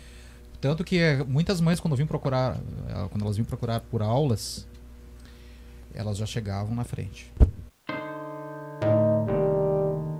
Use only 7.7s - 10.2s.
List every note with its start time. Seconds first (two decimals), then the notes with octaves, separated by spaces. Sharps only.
7.89 D3 D#4 C5
8.82 D2 A2 D3 D#4
9.27 F1 A#2 D3 D#3 G3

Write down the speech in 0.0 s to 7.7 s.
Tanto que eh, muitas mães quando vinham procurar, eh, quando elas vinham procurar por aulas, elas já chegavam na frente.